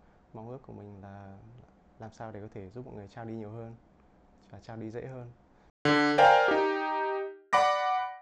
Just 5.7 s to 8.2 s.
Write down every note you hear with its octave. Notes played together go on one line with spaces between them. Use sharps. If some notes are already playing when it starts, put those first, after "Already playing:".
D3
A#4 C5 D5 F5 G5 G#5
D#4 G4
D5 F#5 B5 D6 A#6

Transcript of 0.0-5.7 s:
mong ước của mình là làm sao để có thể giúp mọi người trao đi nhiều hơn và trao đi dễ hơn